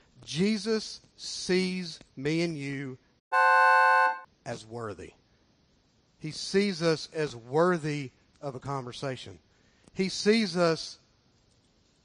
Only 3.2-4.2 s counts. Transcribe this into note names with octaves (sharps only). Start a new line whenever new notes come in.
C5 F#5 A5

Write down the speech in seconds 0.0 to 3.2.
Jesus sees me and you